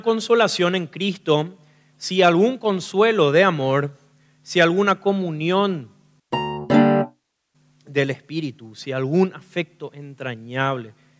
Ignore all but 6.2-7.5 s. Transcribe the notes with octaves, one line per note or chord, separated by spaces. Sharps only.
D2 A#5
D3 G3 A#3 D4